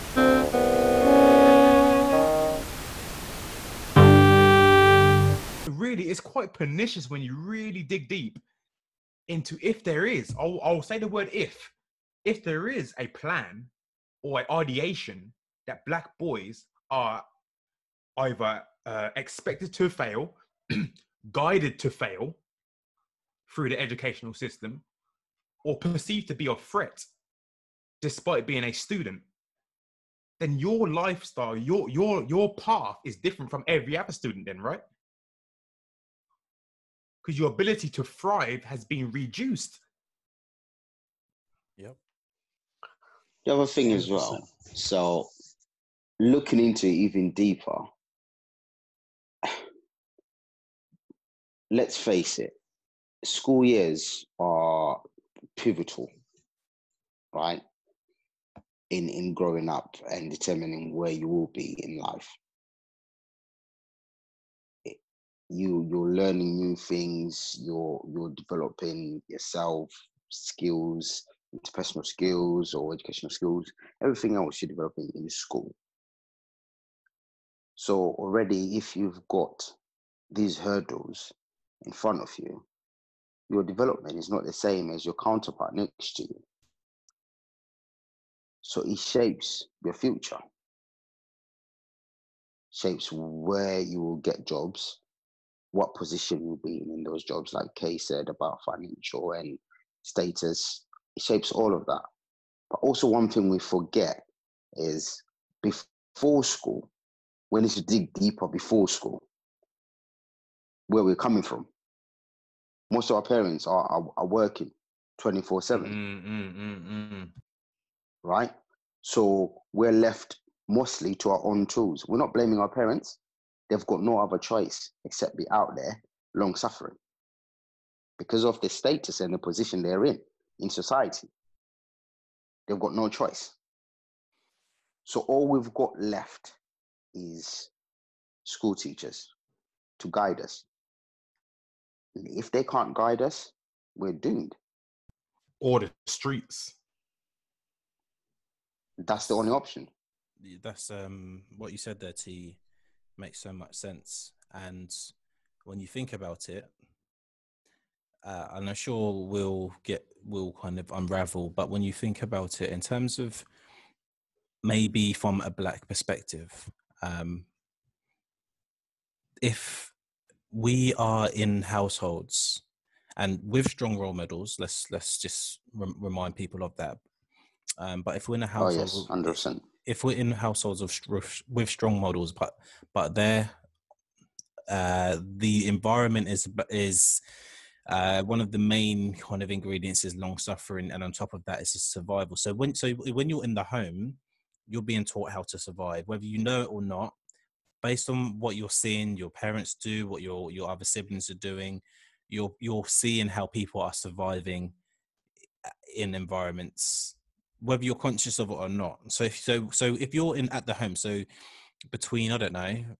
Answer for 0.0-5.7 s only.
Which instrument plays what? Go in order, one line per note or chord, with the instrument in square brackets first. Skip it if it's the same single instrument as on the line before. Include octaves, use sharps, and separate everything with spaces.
[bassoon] D2 [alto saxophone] C4
[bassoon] C2 [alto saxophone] B3
[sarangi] C#4
[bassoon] D#3
[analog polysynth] G2 D3 [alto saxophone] G4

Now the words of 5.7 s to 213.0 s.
really, it's quite pernicious when you really dig deep into if there is, I'll, I'll say the word if, if there is a plan or an ideation that black boys are either uh, expected to fail, guided to fail through the educational system, or perceived to be a threat despite being a student, then your lifestyle, your your your path is different from every other student, then, right? Because your ability to thrive has been reduced. Yep. The other thing as well, so looking into it even deeper, let's face it, school years are pivotal, right? In in growing up and determining where you will be in life. You you're learning new things, you're you're developing yourself, skills, interpersonal skills or educational skills, everything else you're developing in school. So already if you've got these hurdles in front of you, your development is not the same as your counterpart next to you. So it shapes your future, shapes where you will get jobs, what position you'll be in, in those jobs, like Kay said about financial and status. It shapes all of that. But also, one thing we forget is before school, we need to dig deeper before school, where we're coming from. Most of our parents are, are, are working 24 7 Mm, mm, mm, right? So we're left mostly to our own tools. We're not blaming our parents. They've got no other choice except be out there long suffering because of the status and the position they're in in society. They've got no choice. So all we've got left is school teachers to guide us. If they can't guide us, we're doomed. Or the streets. That's the only option. That's um what you said there, T, makes so much sense. And when you think about it, uh, and I'm sure we'll get we'll kind of unravel. But when you think about it in terms of maybe from a black perspective, um, if we are in households and with strong role models, let's let's just rem- remind people of that. Um, but if we're in a Oh household, yes, hundred percent. If we're in households of with, strong models, but but they're uh, the environment is is uh, one of the main kind of ingredients is long suffering, and on top of that is survival. So when so when you're in the home, you're being taught how to survive, whether you know it or not, based on what you're seeing your parents do, what your your other siblings are doing. You're you're seeing how people are surviving in environments, whether you're conscious of it or not. So if so so if you're in at the home, so between I don't know